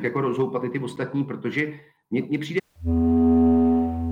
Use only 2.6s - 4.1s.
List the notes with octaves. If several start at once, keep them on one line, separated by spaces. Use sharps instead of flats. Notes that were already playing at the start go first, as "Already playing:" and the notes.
E2